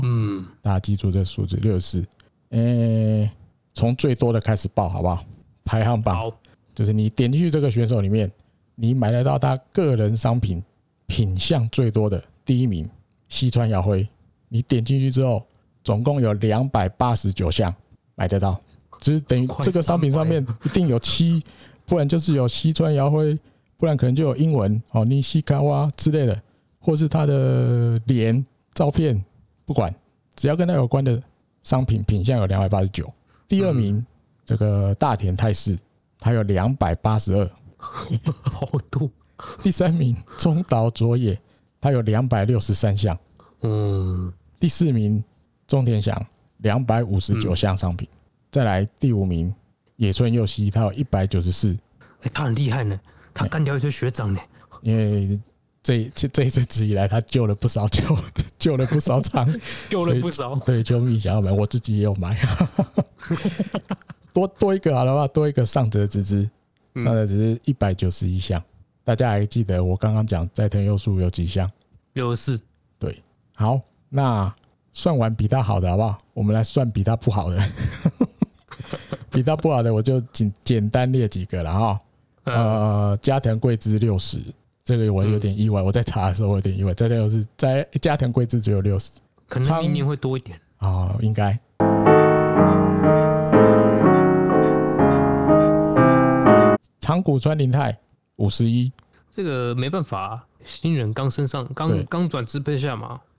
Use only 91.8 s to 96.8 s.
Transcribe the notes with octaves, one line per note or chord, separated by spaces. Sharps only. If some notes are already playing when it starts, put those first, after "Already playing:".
Already playing: G#2 E3 A3 C4
D#3 A3 D#4 F#4 A4
F#2 D#3 G#3
D#3 A3 D#4
A2 G#3 C4 D#4 A4
D#3 F#3 C#4 F#4
D#3 A3 C4 F#4
E2 C#3 G#3
D#3 G#3 D#4
C3 E3 C4
A2 G#3 D#4 F#4 A4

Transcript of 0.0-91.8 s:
嗯，大家记住这数字，六十四。诶，从最多的开始报好不好？排行榜，就是你点进去这个选手里面，你买得到他个人商品品相最多的第一名，西川遥辉。你点进去之后，总共有两百八十九项买得到。只是等于这个商品上面一定有七，不然就是有西川遥辉，不然可能就有英文哦，尼西卡哇之类的，或是他的脸照片，不管只要跟他有关的商品品相有两百八十九。第二名这个大田泰示，他有两百八十二，好多。第三名中岛佐野，他有两百六十三项。嗯。第四名中田翔，两百五十九项商品。再来第五名，野村佑希，他有一百九十四。哎，他很厉害呢，他干掉一堆学长呢。因为这这这一阵子以来，他救了不少，救救了不少场，救了不少。对，救命想要买，我自己也有买。多多一个好了吧，多一个上泽直之，上泽直之一百九十一项。大家还记得我刚刚讲斋藤佑树有几项？六十四。对，好，那算完比他好的好不好？我们来算比他不好的。比他不好的，我就简简单列几个了哈。呃，加藤贵之六十，这个我有点意外。我在查的时候，我有点意外。这又是在加藤贵之只有六十，可能明年会多一点啊，应该。